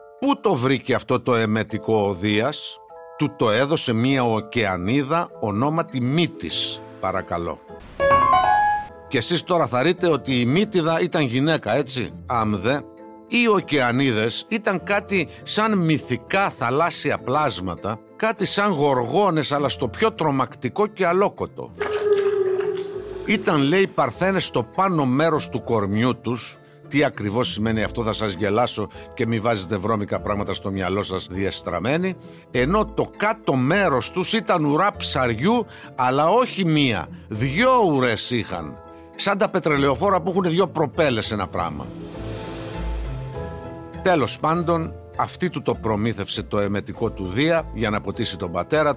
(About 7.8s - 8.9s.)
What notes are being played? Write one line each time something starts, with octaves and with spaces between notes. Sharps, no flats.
C#5
C#6
C6
F#5
G#5